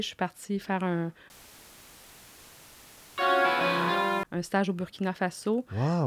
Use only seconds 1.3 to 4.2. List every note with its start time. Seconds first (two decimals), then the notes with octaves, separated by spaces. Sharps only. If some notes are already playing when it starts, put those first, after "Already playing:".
3.19 C#4 F4 F#4 C#5
3.44 B3 E4
3.61 F3 C#4 B4 G#5
3.88 G3 F4